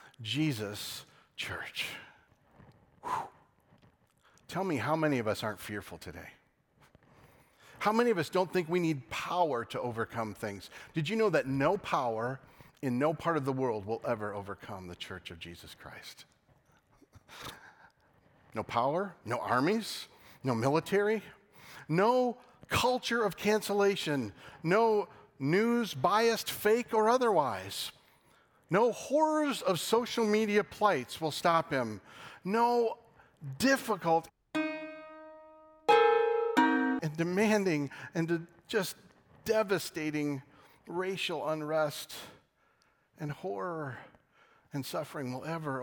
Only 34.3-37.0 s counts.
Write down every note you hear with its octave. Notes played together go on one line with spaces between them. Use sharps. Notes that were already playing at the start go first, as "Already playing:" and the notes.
D#4
A4 A#4 C5 G#5
C4 D#4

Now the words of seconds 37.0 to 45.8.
and demanding and just devastating racial unrest and horror and suffering will ever